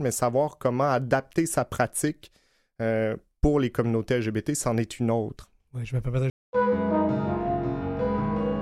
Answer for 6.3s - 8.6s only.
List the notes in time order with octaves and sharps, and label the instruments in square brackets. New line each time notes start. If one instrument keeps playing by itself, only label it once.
[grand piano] G#3 [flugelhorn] B4
[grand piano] F#2
[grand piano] F#2 [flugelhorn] D#4
[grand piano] C#3
[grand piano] F#1 [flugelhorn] F4
[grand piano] C#3
C#3
F#1
[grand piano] G#3 [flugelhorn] B4
[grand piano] D#3
C#4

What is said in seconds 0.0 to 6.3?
mais savoir comment adapter sa pratique euh, pour les communautés LGBT, c'en est une autre. Oui, je me permettrai